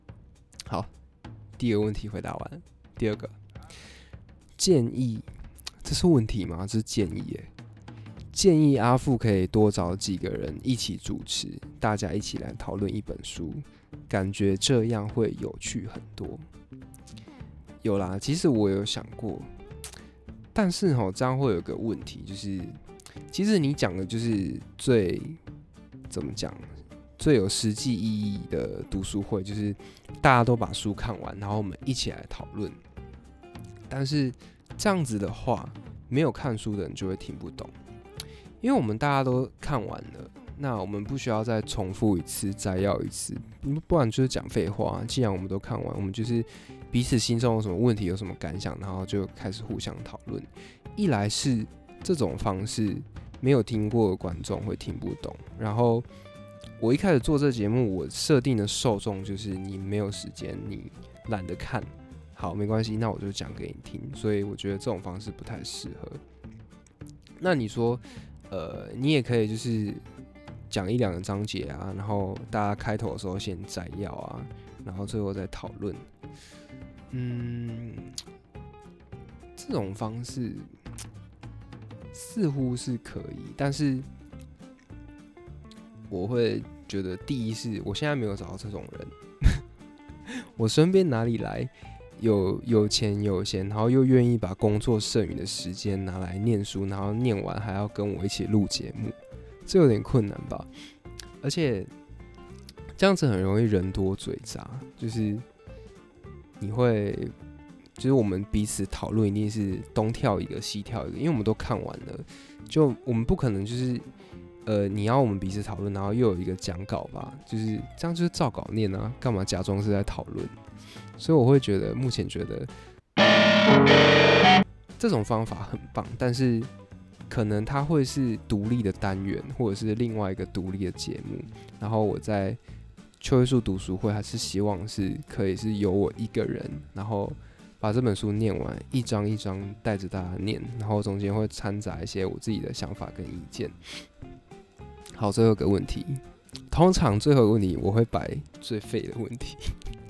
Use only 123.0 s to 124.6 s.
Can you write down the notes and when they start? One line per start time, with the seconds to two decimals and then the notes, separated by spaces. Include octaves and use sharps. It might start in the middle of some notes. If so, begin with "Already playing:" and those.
123.18 A2 G#3 D5 D#5
123.66 F#1 C#3 A3
123.87 A4 A#4 D5
124.43 G3 F#5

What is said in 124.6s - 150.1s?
这种方法很棒，但是可能它会是独立的单元，或者是另外一个独立的节目。然后我在秋叶树读书会还是希望是可以是由我一个人，然后。把这本书念完，一章一章带着大家念，然后中间会掺杂一些我自己的想法跟意见。好，最后一个问题，通常最后一个问题我会摆最废的问题。